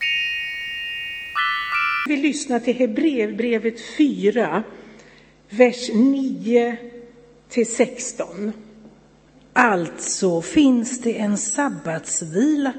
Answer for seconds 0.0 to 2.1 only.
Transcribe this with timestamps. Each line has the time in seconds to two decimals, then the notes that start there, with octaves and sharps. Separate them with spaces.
0.01 A#6 C#7 D#7 F7
1.36 D6 E6 F#6 A6 B6 G7
1.72 D6 F6 B6 D7 E7